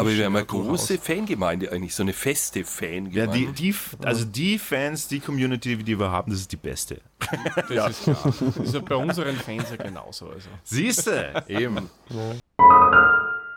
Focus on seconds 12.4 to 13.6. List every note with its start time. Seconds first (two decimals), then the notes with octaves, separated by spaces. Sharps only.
12.59 B5
12.70 D#6
12.82 D#6
12.93 F6